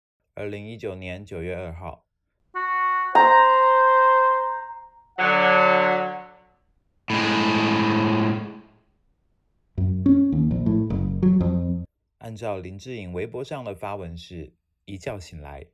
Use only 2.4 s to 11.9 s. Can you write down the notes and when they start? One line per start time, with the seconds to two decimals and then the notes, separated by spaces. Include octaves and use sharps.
2.55 F#4
3.15 C5 A#5
5.19 D3 F#3 F#5
7.10 A2 G#3
9.78 F#2
10.06 C#4
10.32 D#2
10.51 A#1
10.66 A2
10.90 F#1
11.23 F#3
11.40 F2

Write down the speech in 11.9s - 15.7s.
按照林志颖微博上的发文是：一觉醒来。